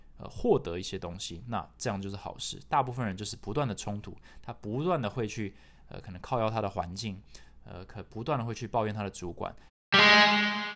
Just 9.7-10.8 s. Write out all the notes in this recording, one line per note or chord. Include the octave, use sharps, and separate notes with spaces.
G3
G#3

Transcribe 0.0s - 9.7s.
呃获得一些东西。那这样就是好事。大部分人就是不断的冲突，他不断的会去呃可能靠邀他的环境，呃可不断的会去抱怨他的主管，